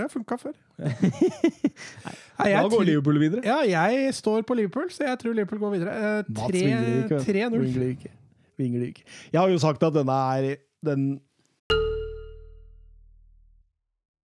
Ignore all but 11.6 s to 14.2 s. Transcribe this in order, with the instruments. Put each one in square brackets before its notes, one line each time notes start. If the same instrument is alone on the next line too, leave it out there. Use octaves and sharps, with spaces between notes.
[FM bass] D#1 [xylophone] A4 F6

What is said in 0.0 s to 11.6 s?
Det funka før. Nei, Da går Liverpool videre. Ja, jeg står på Liverpool, så jeg tror Liverpool går videre. Eh, vet du. 3-0. Vingler. Vingler ikke. Jeg har jo sagt at denne er den,